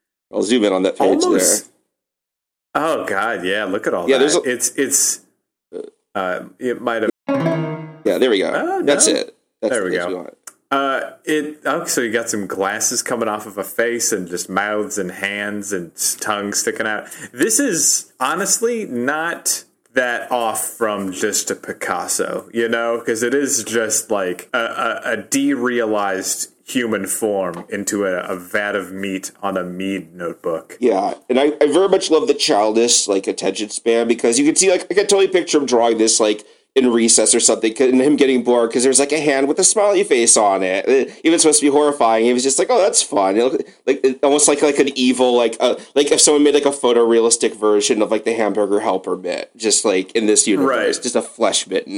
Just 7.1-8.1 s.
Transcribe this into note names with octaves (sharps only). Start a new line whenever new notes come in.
C#4
C3
E3
E4
D#3